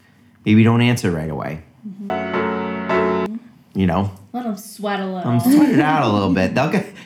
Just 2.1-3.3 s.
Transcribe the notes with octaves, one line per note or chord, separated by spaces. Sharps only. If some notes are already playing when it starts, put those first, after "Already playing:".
Already playing: F#2 F#3 A3 E5 F#5
F#2 F#3 A3
F#2 F#3 A3 E5